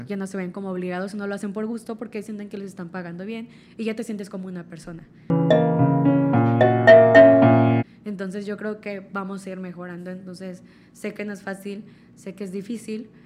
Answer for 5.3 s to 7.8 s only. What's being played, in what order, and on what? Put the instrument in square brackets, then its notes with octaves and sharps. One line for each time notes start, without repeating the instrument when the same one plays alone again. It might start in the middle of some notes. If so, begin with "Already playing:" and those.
Already playing: [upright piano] C#3 E3 C#4
[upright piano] A#3 [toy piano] D#5
[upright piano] C#3
C#4
A#2
[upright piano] F#4 [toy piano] D#5
[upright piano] A#3 [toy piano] E5
[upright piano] C#4 [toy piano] E5
[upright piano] A#2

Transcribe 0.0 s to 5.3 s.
Ya no se ven como obligados, no lo hacen por gusto porque sienten que les están pagando bien y ya te sientes como una persona.